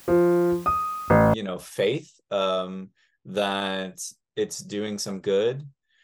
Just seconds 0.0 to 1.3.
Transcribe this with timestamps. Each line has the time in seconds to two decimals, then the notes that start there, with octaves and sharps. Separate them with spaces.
0.08 F3
0.66 D#6
1.10 A1